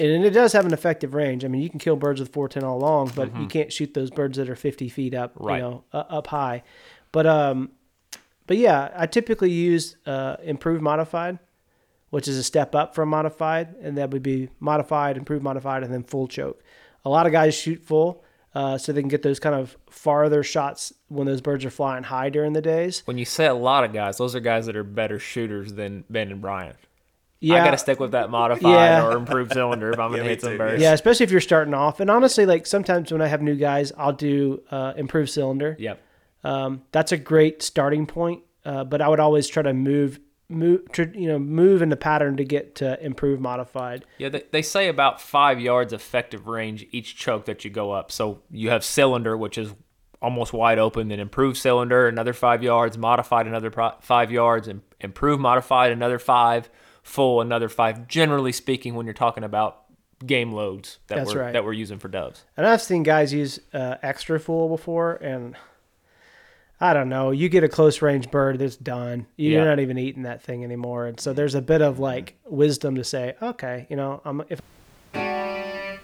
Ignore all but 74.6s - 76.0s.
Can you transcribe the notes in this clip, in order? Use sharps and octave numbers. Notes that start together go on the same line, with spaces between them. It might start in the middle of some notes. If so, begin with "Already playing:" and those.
G3 G#3 D4 F#4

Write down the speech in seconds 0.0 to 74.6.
And it does have an effective range. I mean, you can kill birds with 410 all along, but Mm-hmm. you can't shoot those birds that are 50 feet up, Right. you know, uh, up high. But um, but yeah, I typically use uh, improved modified, which is a step up from modified, and that would be modified, improved modified, and then full choke. A lot of guys shoot full. Uh, so they can get those kind of farther shots when those birds are flying high during the days. when you say a lot of guys, those are guys that are better shooters than Ben and Brian. Yeah, I got to stick with that modified Yeah. or improved cylinder if I'm gonna me hit some too, birds. Yeah, especially if you're starting off. And honestly, like sometimes when I have new guys, I'll do uh, improved cylinder. Yep. Um, that's a great starting point. Uh, but I would always try to move, move, tr- you know, move in the pattern to get to improve modified. Yeah, they, they say about five yards effective range each choke that you go up. So you have cylinder, which is almost wide open, then improved cylinder, another five yards, modified another pro- five yards, and improved modified another five, full another five. Generally speaking, when you're talking about game loads that That's we're right. that we're using for doves. And I've seen guys use uh, extra full before, and I don't know. You get a close range bird that's done. You're Yeah. not even eating that thing anymore. And so there's a bit of like wisdom to say, okay, you know, I'm, if